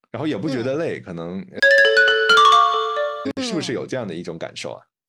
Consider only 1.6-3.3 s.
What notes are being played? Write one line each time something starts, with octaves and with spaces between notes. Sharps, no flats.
C#5 G#6
A6
G#6
A4
F#6
A4
A4 F6
D6
C#6
F5 D6
A4
D5